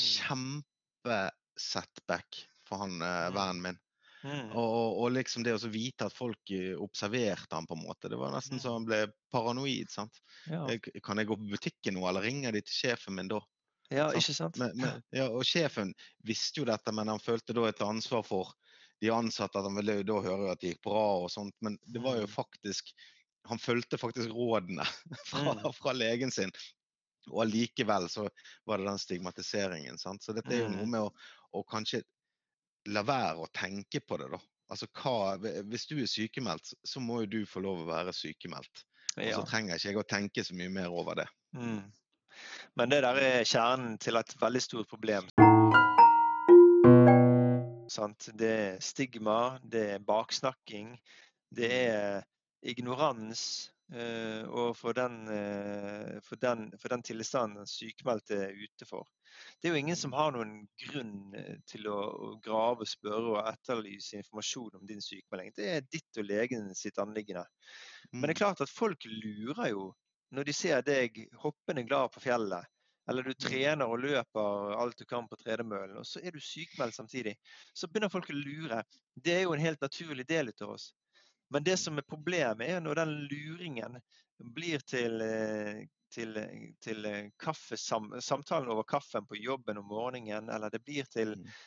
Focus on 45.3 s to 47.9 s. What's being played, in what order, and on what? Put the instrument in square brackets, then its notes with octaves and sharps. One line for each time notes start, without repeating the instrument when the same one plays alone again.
[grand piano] A2 [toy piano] D#4 F#5 A#5
[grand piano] B5 F6
[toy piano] A5 A#5
F4
[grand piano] B2 [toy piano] F#4
[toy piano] D5 G5